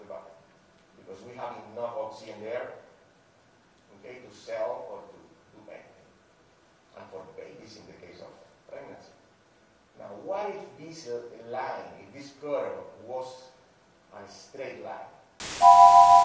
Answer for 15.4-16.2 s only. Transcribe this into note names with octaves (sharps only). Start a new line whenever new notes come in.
F5 G5 B5